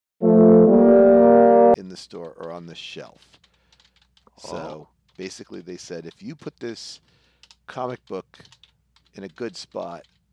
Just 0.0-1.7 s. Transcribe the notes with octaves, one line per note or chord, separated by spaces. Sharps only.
F3 A3
G3 A#3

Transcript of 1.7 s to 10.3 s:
in the store or on the shelf. Oh. So basically, they said if you put this comic book in a good spot,